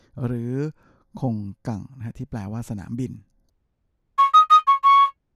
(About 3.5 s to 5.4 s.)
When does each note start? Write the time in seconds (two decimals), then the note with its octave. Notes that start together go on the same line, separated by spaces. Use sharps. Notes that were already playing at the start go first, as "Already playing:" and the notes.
4.18 C#6
4.34 D#6
4.50 D#6
4.67 C#6
4.84 C#6